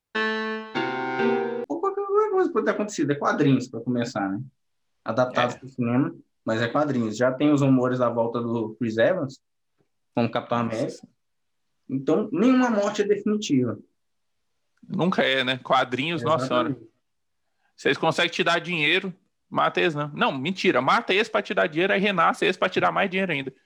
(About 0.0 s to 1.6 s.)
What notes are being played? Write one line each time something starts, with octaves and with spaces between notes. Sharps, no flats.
A3
C3 E4 F#4 F5
A#3 B3 G4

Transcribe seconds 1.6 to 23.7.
Qualquer coisa pode ter acontecido. É quadrinhos, para começar, né? Adaptados é. para o cinema, mas é quadrinhos. Já tem os rumores da volta do Chris Evans, como Capitão América. Então, nenhuma morte é definitiva. Nunca é, né? Quadrinhos, Exatamente. nossa senhora. Vocês conseguem te dar dinheiro, Mata eles, não. Não, mentira. Mata esse para te dar dinheiro, aí renasce esse para te dar mais dinheiro ainda.